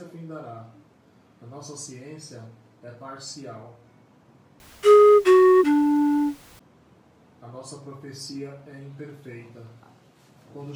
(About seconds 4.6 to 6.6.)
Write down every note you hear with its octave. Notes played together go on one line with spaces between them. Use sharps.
G#4
F#4
D4